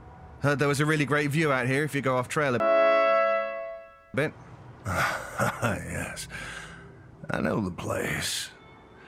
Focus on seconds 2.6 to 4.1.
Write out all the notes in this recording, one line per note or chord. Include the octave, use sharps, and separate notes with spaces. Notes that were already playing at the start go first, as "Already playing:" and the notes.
Already playing: G#3 C#4 E4 C#5 E5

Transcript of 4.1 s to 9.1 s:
bit. yes. I know the place.